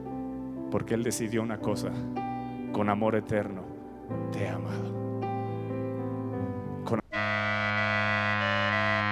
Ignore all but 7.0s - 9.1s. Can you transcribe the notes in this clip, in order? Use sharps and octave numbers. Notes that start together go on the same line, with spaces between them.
G#2 G#3 E5
E5
D5
E5